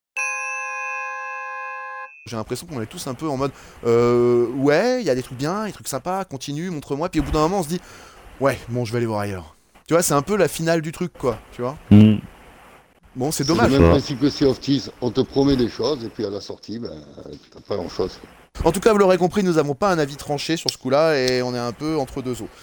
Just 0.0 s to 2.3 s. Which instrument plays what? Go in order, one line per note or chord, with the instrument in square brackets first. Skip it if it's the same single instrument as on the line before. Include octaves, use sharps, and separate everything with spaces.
[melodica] C5 G#5 [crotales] D#7 E7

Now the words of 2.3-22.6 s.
J'ai l'impression qu'on est tous un peu en mode. Euh, ouais, il y a des trucs bien, des trucs sympas, continue, montre-moi. Puis au bout d'un moment, on se dit, ouais, bon, je vais aller voir ailleurs. Tu vois, c'est un peu la finale du truc, quoi. Tu vois. Bon, c'est C'est dommage. le même principe que Sea of Thieves. On te promet des choses, et puis à la sortie, ben, t'as pas grand chose. En tout cas, vous l'aurez compris, nous n'avons pas un avis tranché sur ce coup-là et on est un peu entre deux eaux.